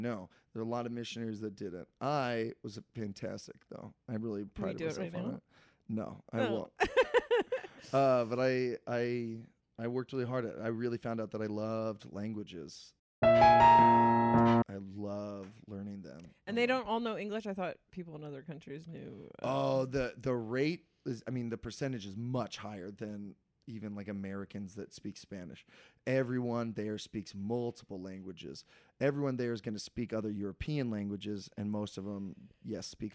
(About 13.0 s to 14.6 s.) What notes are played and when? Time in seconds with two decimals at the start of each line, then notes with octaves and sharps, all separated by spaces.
13.22 A#2 E5
13.41 G#5
13.60 A#5
13.78 A#2
14.34 A#2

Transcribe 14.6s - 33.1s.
I love learning them. And they don't all know English. I thought people in other countries knew. Uh, Oh, the the rate is. I mean, the percentage is much higher than even like Americans that speak Spanish. Everyone there speaks multiple languages. Everyone there is going to speak other European languages, and most of them, yes, speak